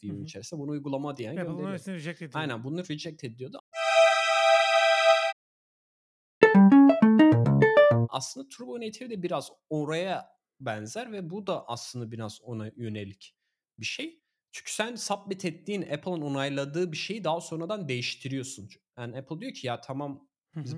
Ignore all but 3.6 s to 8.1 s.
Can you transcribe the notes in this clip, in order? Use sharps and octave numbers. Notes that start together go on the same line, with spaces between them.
E5 G5 D#6
A4
G3
C#4
E5
A3
D#4
A#2
C#2
A4
D5
A#2